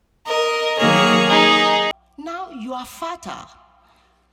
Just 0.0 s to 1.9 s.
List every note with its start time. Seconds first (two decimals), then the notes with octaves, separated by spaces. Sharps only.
0.27 A#4 D#5
0.78 D#3 F#3 A#3 G#4 C#5
1.29 D#4 G#4